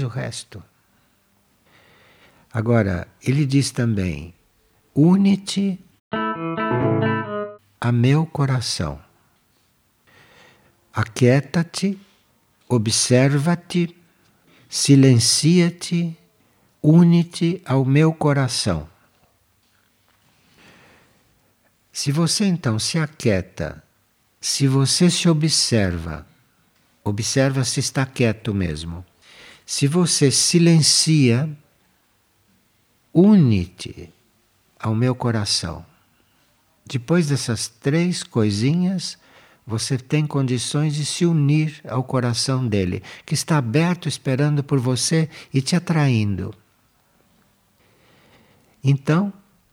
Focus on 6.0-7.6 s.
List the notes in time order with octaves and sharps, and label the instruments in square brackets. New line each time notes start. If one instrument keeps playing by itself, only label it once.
[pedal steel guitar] A3 E4
E3
A3 E4
[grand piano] B2
[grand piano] A2 C#3 [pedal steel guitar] E3
[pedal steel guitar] A3 E4
G#3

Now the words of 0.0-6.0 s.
o resto. Agora, ele diz também: une-te